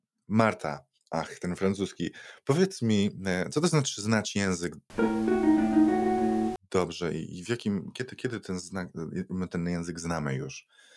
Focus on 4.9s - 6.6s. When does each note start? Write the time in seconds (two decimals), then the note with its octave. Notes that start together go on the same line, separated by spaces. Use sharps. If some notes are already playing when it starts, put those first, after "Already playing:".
4.98 A2 A#4
5.27 A2 F#4
5.43 D#4
5.57 A2 D4
5.73 D#4
5.87 A2 F#4
6.02 F#4
6.17 A2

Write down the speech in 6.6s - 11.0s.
dobrze i w jakim, kiedy, kiedy ten, znak, my ten język znamy już?